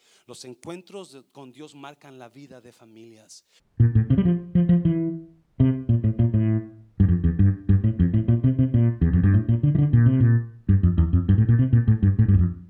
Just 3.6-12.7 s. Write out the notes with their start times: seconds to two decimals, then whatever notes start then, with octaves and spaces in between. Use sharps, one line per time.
3.80 A#2
3.95 A2
4.10 C3
4.18 G3
4.25 F3
4.55 F3
4.69 F3
4.85 E3
5.60 C3
5.89 A#2
6.04 A2
6.19 A#2
6.34 A2
7.00 G2
7.08 F2
7.24 E2
7.39 G2
7.69 G2
7.84 A2
8.00 F2
8.14 A2
8.28 A#2
8.44 C3
8.59 C3
8.74 A#2
9.02 E2
9.13 F2
9.23 G2
9.34 A2
9.49 A#2
9.63 D3
9.75 E3
9.78 D3
9.93 A#2
10.06 C3
10.20 A#2
10.69 G2
10.83 F2
10.98 E2
11.13 F2
11.29 G2
11.38 A2
11.49 A#2
11.59 C3
11.73 A#2
11.88 A2
12.03 G2
12.19 A2
12.28 G2
12.34 E2
12.39 F2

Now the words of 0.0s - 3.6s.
Los encuentros con Dios marcan la vida de familias.